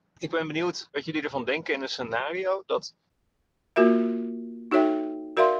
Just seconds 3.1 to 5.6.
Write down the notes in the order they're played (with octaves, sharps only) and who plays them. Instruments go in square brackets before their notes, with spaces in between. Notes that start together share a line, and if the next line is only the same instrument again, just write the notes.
[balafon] A#3 F4 F#4 A#4 E5
D#4 F#4 A4 C#5 E5 G5
F#4 A#4 D5 E5 F5 C6